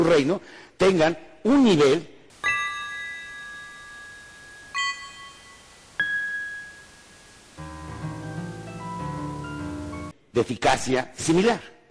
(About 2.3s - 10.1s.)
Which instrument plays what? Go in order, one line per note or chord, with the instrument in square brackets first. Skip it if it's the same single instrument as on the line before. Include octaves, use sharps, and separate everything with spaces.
[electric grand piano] D6 B6 E7 [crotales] G#6
[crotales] C#6 B6 G7
[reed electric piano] G#6
[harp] D#2
A1
D#3
G5
F3
E5
B5
D2
D3
F6
F2
C#6